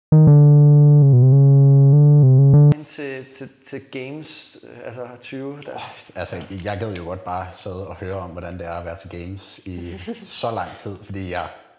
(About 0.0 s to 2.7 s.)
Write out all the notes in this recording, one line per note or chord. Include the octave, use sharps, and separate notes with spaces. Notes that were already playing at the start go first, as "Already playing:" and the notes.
D#3
D3
C#3
B2
C3
C#3
D3
C3
C#3
D3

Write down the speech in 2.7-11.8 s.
ind til, til, til Games øh, altså 20? Der? Altså, jeg gad jo godt bare sidde og høre om, hvordan det er at være til games i så lang tid, fordi jeg